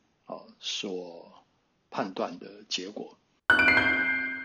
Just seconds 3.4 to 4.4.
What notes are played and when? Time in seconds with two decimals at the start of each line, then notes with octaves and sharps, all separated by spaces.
3.50 F#6
3.59 D7
3.68 C7
3.77 G6